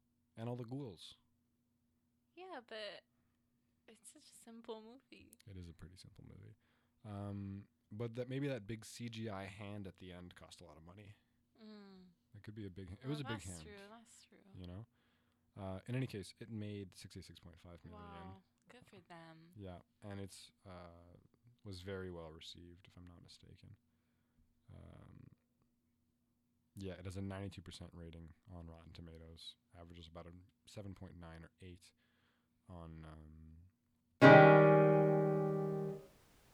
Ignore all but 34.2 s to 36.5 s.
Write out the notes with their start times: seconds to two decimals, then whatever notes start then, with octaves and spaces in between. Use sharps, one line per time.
34.22 D#3 G3 G#3 C#4